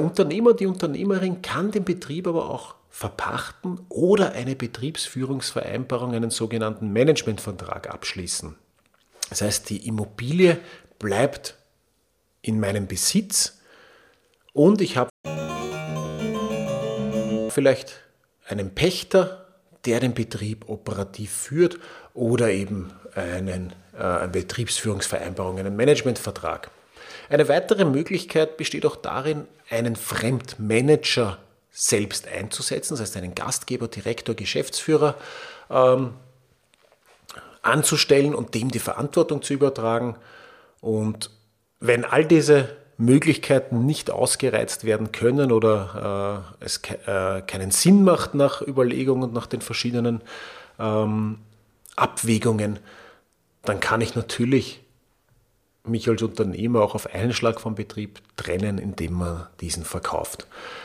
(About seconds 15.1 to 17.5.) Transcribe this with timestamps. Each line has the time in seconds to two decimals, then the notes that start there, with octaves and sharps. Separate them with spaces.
15.25 D#2 C#4
15.37 D#2 C#4
15.49 F4
15.56 A#3 F#4
15.71 D#3 A#4
15.88 D#2
15.96 C5
16.03 D#2
16.19 A3 A#4
16.34 C#2 C5
16.50 D#3 C#5
16.66 C3 C#5
16.81 A3
16.97 C#2
17.12 A2 C#5
17.28 A2